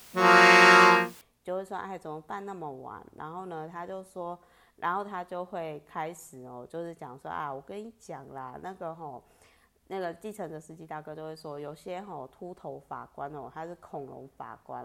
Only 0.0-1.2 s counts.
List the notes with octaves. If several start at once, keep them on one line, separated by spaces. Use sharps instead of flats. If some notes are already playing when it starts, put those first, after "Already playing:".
F3 F#3 A#3